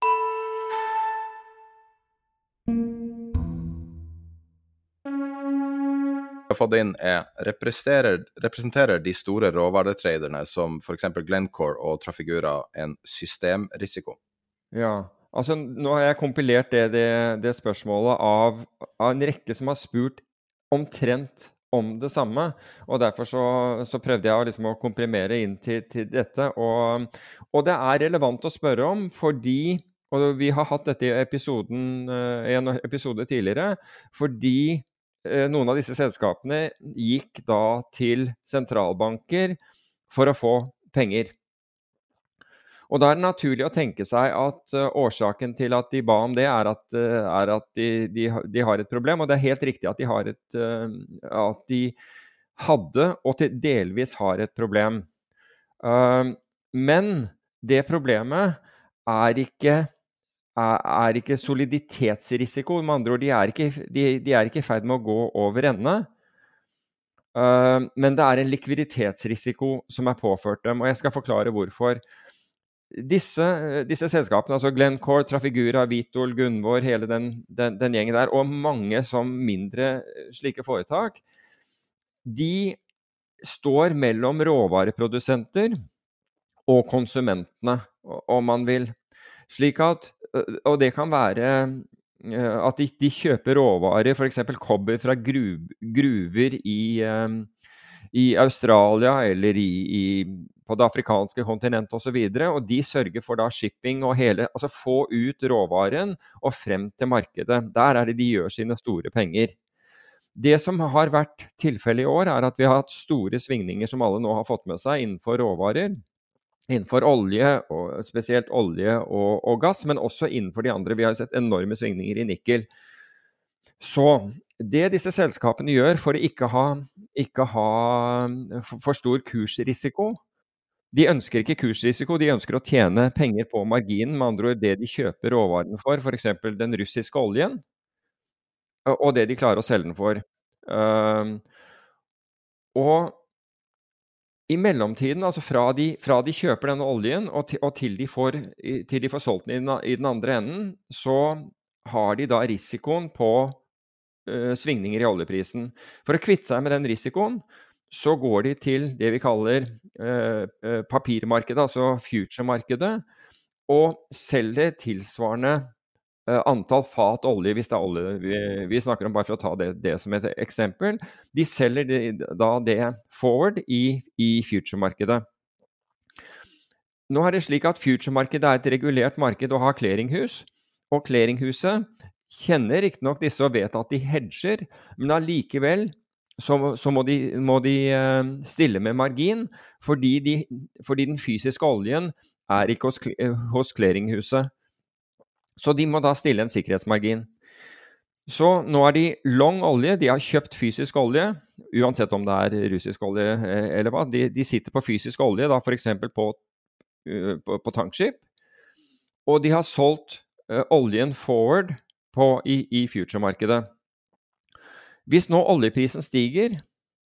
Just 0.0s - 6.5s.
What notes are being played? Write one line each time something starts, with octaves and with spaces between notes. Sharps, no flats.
A4 B5
A5
A#3
E2
C#4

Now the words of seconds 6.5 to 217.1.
har fått inn er representerer de store råvaretraderne som f.eks. Glencore og Trafigura en systemrisiko? Ja. Altså, nå har jeg kompilert det, det, det spørsmålet av, av en rekke som har spurt omtrent om det samme. Og derfor så, så prøvde jeg liksom å komprimere inn til, til dette. Og, og det er relevant å spørre om fordi Og vi har hatt dette i episoden, eh, en episode tidligere. Fordi eh, noen av disse selskapene gikk da til sentralbanker for å få penger. Og da er det naturlig å tenke seg at uh, årsaken til at de ba om det, er at, uh, er at de, de, de har et problem. Og det er helt riktig at de, har et, uh, at de hadde, og til delvis har et problem. Uh, men det problemet er ikke er, ikke soliditetsrisiko. Med andre ord, de er ikke, i ferd med å gå over ende. Uh, men det er en likviditetsrisiko som er påført dem, og jeg skal forklare hvorfor. Disse, disse selskapene, altså Glencore, Trafigura, Vitol, Gunvor, hele den, den, den, gjengen der, og mange som mindre slike foretak, de står mellom råvareprodusenter og konsumentene, om man vil. Slik at Og det kan være at de, de kjøper råvarer, f.eks. kobber fra gru, gruver i, i, Australia eller i, i, på det afrikanske kontinentet osv. Og, så og de sørger for da shipping og hele Altså få ut råvaren og frem til markedet. Der er det de gjør sine store penger. Det som har vært tilfellet i år, er at vi har hatt store svingninger, som alle nå har fått med seg, innenfor råvarer innenfor olje, og spesielt olje og, og, gass, men også innenfor de andre. Vi har sett enorme svingninger i nikkel. Så det disse selskapene gjør for å ikke ha, ikke ha for stor kursrisiko De ønsker ikke kursrisiko, de ønsker å tjene penger på marginen. Med andre ord det de kjøper råvarene for, f.eks. den russiske oljen, og det de klarer å selge den for. Og i mellomtiden, altså fra de, fra de, kjøper denne oljen og til, og til, de, får, til de, får, solgt den, i den, andre enden, så har de da risikoen på uh, svingninger i oljeprisen. For å kvitte seg med den risikoen, så går de til det vi kaller uh, uh, papirmarkedet, altså future-markedet, og selger tilsvarende Eh, antall fat olje, hvis det er olje vi, vi, snakker om, bare for å ta det, det som et eksempel. De selger de, da det forward i, i future-markedet. Nå er det slik at future-markedet er et regulert marked og har clearinghus. Og clearinghuset kjenner riktignok disse og vet at de hedger, men allikevel så, så må de, må de uh, stille med margin, fordi, de, fordi, den fysiske oljen er ikke hos, hos clearinghuset. Så de må da stille en sikkerhetsmargin. Så nå er de long olje, de har kjøpt fysisk olje, uansett om det er russisk olje eh, eller hva. De, de sitter på fysisk olje, da f.eks. På, på, på tankskip. Og de har solgt uh, oljen forward på, i, i future-markedet. Hvis nå oljeprisen stiger,